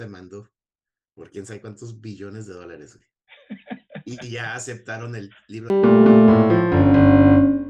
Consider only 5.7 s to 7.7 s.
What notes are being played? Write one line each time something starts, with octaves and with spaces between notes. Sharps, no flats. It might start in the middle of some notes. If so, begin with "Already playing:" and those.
Already playing: G3
A#2 A3
A#2
A2
F3
G1 C#4
G1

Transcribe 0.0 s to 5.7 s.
demandó por quién sabe cuántos billones de dólares, güey. Y ya aceptaron el libro